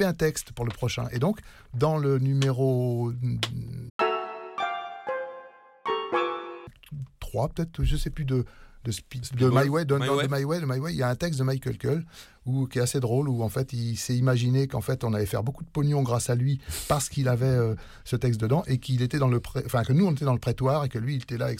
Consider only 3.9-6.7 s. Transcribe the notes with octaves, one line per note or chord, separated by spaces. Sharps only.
F#4 A4 E5 G#5 A#5 E6
F5 G5 D6
C5 G#5
G4 A4 A#5 C#6
F4 B4 G#5 C#6 D6 E6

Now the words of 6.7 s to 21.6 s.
3, peut-être, je sais plus, de, de, Speed- de. My Way. Way, de My Way, il y a un texte de Michael Cull qui est assez drôle, où en fait, il s'est imaginé qu'en fait, on allait faire beaucoup de pognon grâce à lui parce qu'il avait euh, ce texte dedans et qu'il était dans le pré... enfin que nous on était dans le prétoire et que lui il était là avec